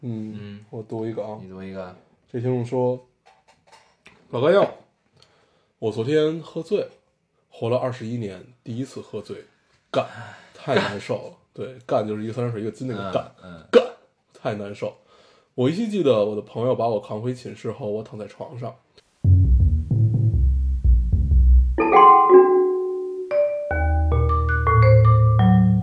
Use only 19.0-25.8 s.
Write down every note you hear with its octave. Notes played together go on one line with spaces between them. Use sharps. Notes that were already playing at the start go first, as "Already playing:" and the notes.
F#2
B1
D#2
A2
A2
C2
A#1
C#2
B1
E4 A4 A5
G#4 F#5 G5 A5 C6
D4 F#4
D5
D#2
A#2
D6
F#6
A2
C5
D6
F#3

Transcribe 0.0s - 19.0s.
嗯嗯，我读一个啊，你读一个。这听众说：“老干药，我昨天喝醉了，活了二十一年，第一次喝醉，干，太难受了。对，干就是一个三点水一个金那个干，嗯干，太难受。我依稀记得我的朋友把我扛回寝室后，我躺在床上，